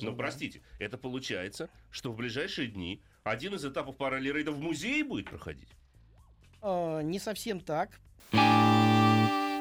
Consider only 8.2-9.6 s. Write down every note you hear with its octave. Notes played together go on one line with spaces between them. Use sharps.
A2 D4 G4 G#5